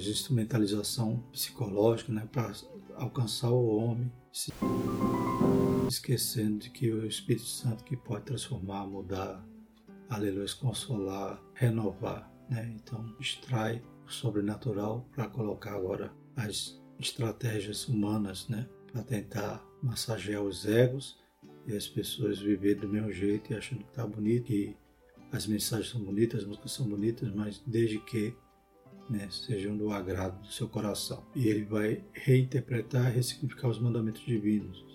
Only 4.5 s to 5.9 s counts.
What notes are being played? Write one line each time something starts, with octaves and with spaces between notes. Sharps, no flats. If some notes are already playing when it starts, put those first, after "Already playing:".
B1 A2 G3 C4 C6
D6
B1 A2 G3 C4 C6
B5
C6
G1 F2 C3 G3 B3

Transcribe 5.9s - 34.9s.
esquecendo de que o Espírito Santo que pode transformar, mudar, aleluia, consolar, renovar. Né? Então, extrai sobrenatural para colocar agora as estratégias humanas né? para tentar massagear os egos e as pessoas viver do meu jeito e achando que está bonito, que as mensagens são bonitas, as músicas são bonitas, mas desde que né, sejam do agrado do seu coração. E ele vai reinterpretar e ressignificar os mandamentos divinos,